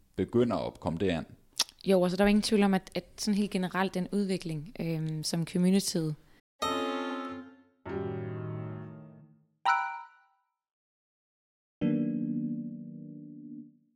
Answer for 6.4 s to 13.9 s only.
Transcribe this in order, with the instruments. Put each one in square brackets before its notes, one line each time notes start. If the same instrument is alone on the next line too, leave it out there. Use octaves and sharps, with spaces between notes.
[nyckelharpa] C4 F4 [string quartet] C#4 [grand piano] A4 [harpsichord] D#5
[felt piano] F#2 G3 [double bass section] A2 D#3
[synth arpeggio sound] G5 A#5 B5 E6 F#6 D7
[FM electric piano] D#3 F#3 A#3 B3 D4